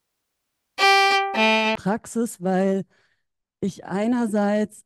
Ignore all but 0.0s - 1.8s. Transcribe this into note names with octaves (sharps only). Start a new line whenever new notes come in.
G4
A3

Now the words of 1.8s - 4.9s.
Praxis, weil ich einerseits